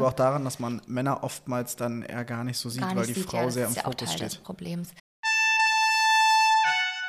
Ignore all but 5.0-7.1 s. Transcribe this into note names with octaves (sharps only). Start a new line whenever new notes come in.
A5
A5
F#5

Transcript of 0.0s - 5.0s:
aber auch daran, dass man Männer oftmals dann eher gar nicht so sieht, Gar weil nicht die sieht, Frau ja, das sehr im ist ja auch Fokus Teil des steht. Problems.